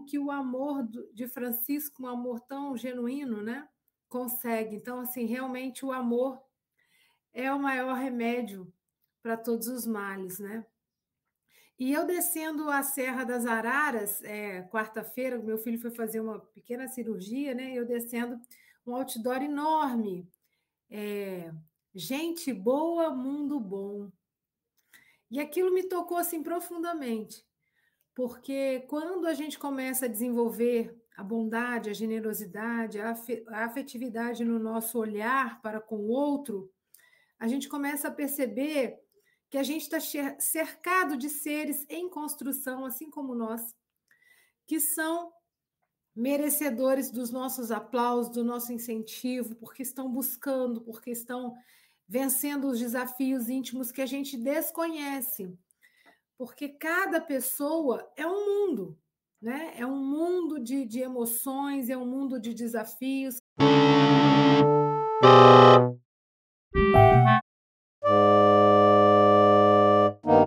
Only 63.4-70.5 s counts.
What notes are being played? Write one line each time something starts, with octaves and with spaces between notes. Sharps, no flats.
C#2 D3 C#4 A4
B2 G4 G#4 C5 D5 D#5 E6
G3 G#3 G4
A1 A2 E5 F#5 G5
B2 A#3
A3
G#2 D5
G2 D#3 A#3 B3 D#4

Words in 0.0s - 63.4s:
que o amor de Francisco, um amor tão genuíno, né? Consegue. Então, assim, realmente o amor é o maior remédio para todos os males, né? E eu descendo a Serra das Araras, é, quarta-feira, meu filho foi fazer uma pequena cirurgia, né? Eu descendo um outdoor enorme é, gente boa, mundo bom. E aquilo me tocou assim profundamente, porque quando a gente começa a desenvolver a bondade, a generosidade, a afetividade no nosso olhar para com o outro, a gente começa a perceber que a gente está cercado de seres em construção, assim como nós, que são merecedores dos nossos aplausos, do nosso incentivo, porque estão buscando, porque estão vencendo os desafios íntimos que a gente desconhece. Porque cada pessoa é um mundo, né? É um mundo de, de emoções, é um mundo de desafios.